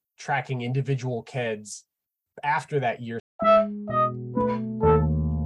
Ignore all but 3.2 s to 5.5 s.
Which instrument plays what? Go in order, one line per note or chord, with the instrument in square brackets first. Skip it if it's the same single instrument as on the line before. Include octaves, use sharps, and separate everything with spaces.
[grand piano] G#3 [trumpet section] E5
[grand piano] B2 [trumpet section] D#5
[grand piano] A3 [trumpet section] B4
[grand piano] D#2 [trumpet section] A4